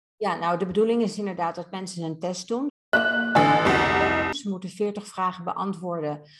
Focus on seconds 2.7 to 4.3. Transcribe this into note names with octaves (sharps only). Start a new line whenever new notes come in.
A#3 C#4 E5 F#6
A1 D3 A3 C#4 G#5
F1 C2 C#3 F#4
D#4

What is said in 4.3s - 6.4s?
Ze moeten 40 vragen beantwoorden